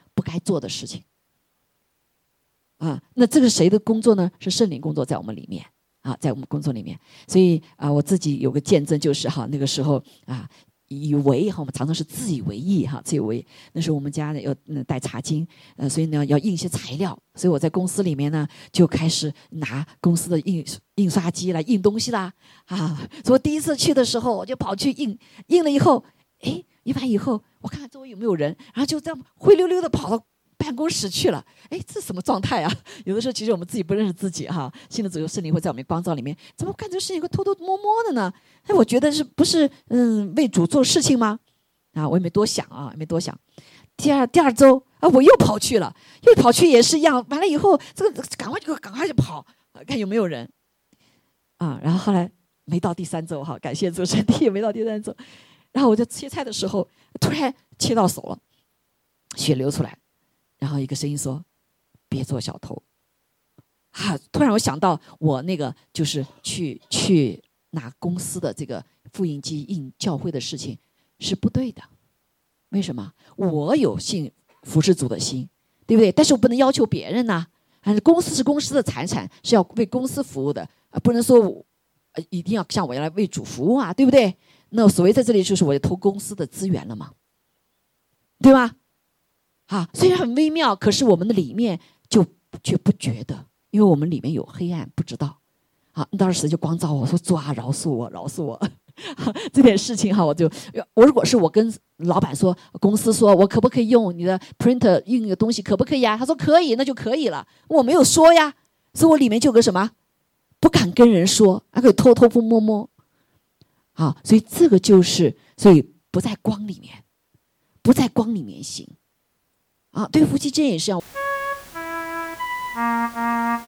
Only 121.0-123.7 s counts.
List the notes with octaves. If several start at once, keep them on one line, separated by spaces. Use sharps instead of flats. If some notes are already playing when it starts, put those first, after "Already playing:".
C#5
E4
B5
A#3
A#3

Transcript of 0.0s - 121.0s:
不该做的事情，啊，那这个谁的工作呢？是圣灵工作在我们里面。啊，在我们工作里面，所以啊，我自己有个见证，就是哈，那个时候啊。以为哈，我们常常是自以为意哈，自以为那时候我们家呢要带茶巾，呃，所以呢要印一些材料，所以我在公司里面呢就开始拿公司的印印刷机来印东西啦啊！所以我第一次去的时候，我就跑去印，印了以后，哎，印完以后，我看看周围有没有人，然后就这样灰溜溜的跑到。办公室去了，哎，这什么状态啊？有的时候其实我们自己不认识自己哈。新的左右圣灵会在我们光照里面，怎么干这个事情会偷偷摸摸的呢？哎，我觉得是不是嗯为主做事情吗？啊，我也没多想啊，也没多想。第二第二周啊，我又跑去了，又跑去也是一样。完了以后，这个赶快就赶快就跑，看有没有人啊。然后后来没到第三周哈，感谢主身体也没到第三周。然后我就切菜的时候，突然切到手了，血流出来。然后一个声音说：“别做小偷。”哈！突然我想到，我那个就是去去拿公司的这个复印机印教会的事情是不对的。为什么？我有信服侍主的心，对不对？但是我不能要求别人呐。还是公司是公司的财产，是要为公司服务的啊！不能说呃一定要像我要来为主服务啊，对不对？那所谓在这里就是我偷公司的资源了嘛，对吧？啊，虽然很微妙，可是我们的里面就却不觉得，因为我们里面有黑暗，不知道。啊，当时就光照我说：“主啊，饶恕我，饶恕我。”这点事情哈，我就 我如果是我跟老板说，公司说我可不可以用你的 printer 印个东西，可不可以啊？他说可以，那就可以了。我没有说呀，所以我里面就有个什么，不敢跟人说，还可以偷偷摸摸。啊，所以这个就是，所以不在光里面，不在光里面行。啊，对夫妻之间也是一样。